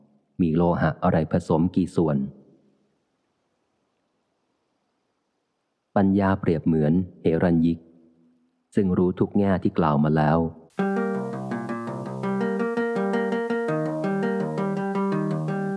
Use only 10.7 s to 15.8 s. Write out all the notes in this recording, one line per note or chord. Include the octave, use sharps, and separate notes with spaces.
G3
A#3
C2
C2
A#2
A#2
C2
C2
G3
A#3
A#3
A#3
G3
A#3
A#3
A#3
D#3
D#2
G3
A#3
D#2
G3
G3
G3
D#3
D#2
G3